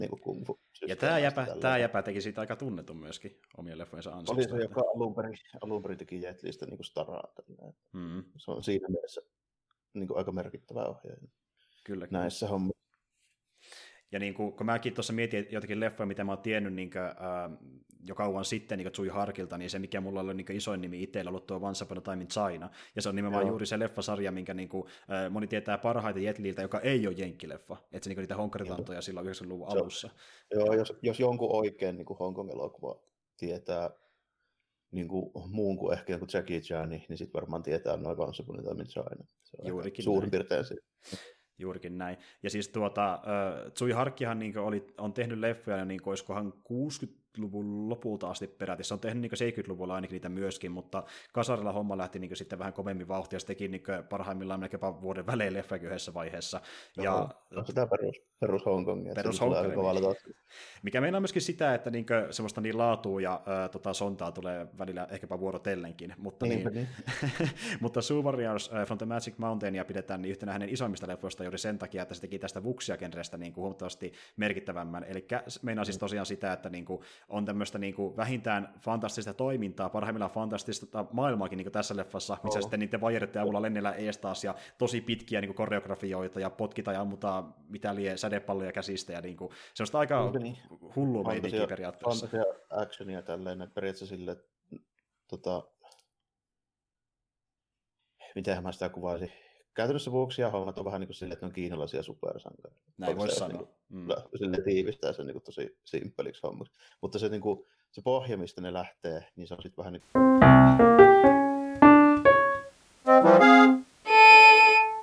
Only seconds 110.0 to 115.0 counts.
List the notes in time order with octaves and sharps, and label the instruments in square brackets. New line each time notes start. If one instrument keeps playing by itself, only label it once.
[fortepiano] C4
C2
A#3
G4
C#4
D4
C#5
[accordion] C4 [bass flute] D#5
[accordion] E3 F3 G3 [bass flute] E4
[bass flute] C4 [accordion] G#4 F5
[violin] A4 D#7